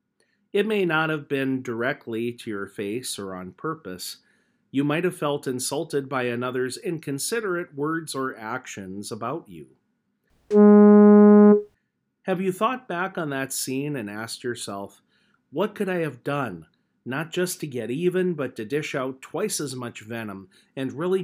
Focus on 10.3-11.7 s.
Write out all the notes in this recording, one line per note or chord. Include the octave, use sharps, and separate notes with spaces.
G#3